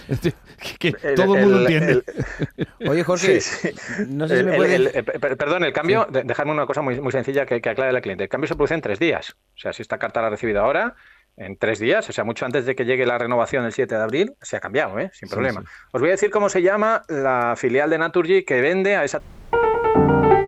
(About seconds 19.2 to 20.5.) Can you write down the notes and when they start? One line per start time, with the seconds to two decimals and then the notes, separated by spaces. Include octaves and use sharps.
19.53 A#4
19.63 A4
19.74 A#4
19.84 A4
19.94 F2 D3 G3 A4
20.08 A#4
20.23 A4
20.31 G4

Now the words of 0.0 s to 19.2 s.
Este, que, todo el mundo entiende. Oye, Jorge, no sé si me puede... perdón, el cambio, dejadme una cosa muy, muy sencilla que, que aclare al cliente. El cambio se produce en tres días. O sea, si esta carta la ha recibido ahora, en tres días, o sea, mucho antes de que llegue la renovación el 7 de abril, se ha cambiado, ¿eh? sin problema. Os voy a decir cómo se llama la filial de Naturgy que vende a esa